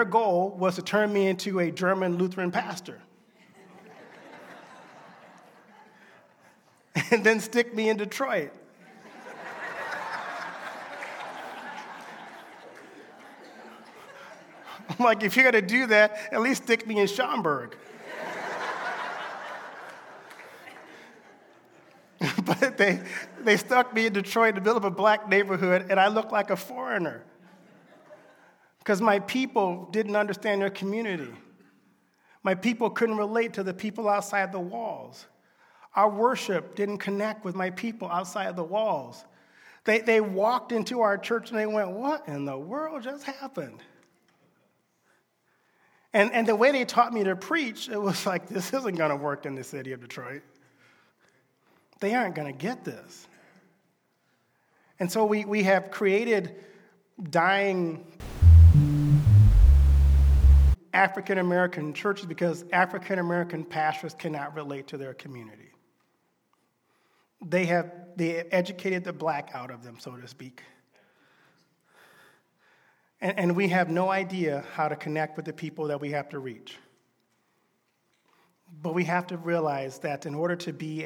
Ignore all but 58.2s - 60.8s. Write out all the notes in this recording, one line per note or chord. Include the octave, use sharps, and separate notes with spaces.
E2
D3
G#2
F#1
C#2
C#2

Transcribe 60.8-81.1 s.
African American churches because African American pastors cannot relate to their community. They have they educated the black out of them, so to speak. And, and we have no idea how to connect with the people that we have to reach. But we have to realize that in order to be